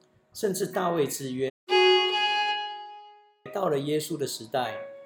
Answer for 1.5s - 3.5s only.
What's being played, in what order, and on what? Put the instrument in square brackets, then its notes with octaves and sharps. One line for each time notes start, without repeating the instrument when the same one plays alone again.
[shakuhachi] F#4 [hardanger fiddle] G#4
[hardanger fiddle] G#4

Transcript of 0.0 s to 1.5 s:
甚至大卫之约。